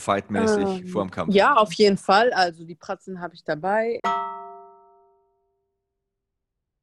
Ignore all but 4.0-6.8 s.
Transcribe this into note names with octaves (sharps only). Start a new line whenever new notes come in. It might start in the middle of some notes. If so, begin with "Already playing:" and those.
G4 F5 A#5 D6 E6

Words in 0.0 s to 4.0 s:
fightmäßig ähm, vor dem Kampf? Ja, auf jeden Fall. Also die Pratzen habe ich dabei.